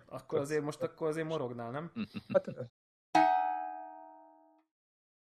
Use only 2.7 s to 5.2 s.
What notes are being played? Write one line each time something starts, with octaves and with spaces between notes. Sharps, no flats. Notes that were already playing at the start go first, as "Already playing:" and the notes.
D#4 E5 F#5 G#5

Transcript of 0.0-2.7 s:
akkor azért most akkor azért morognál, nem? Hát,